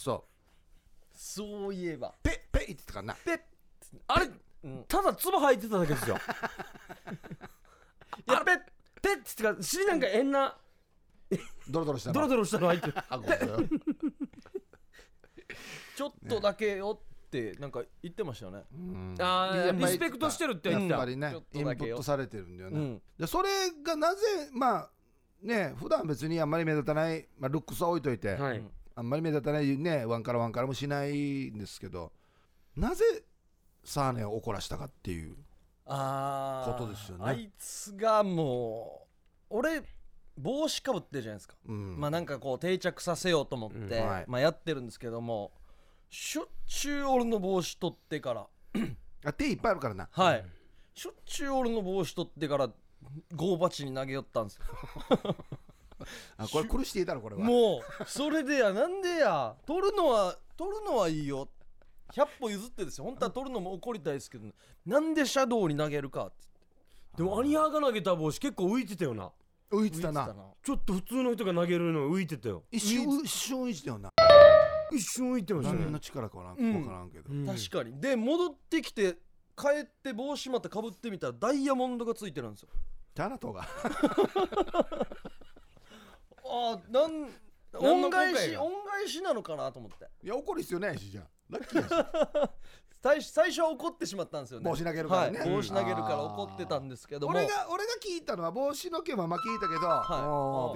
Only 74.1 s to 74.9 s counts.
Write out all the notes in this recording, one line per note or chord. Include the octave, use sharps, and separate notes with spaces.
E5
D5
D#5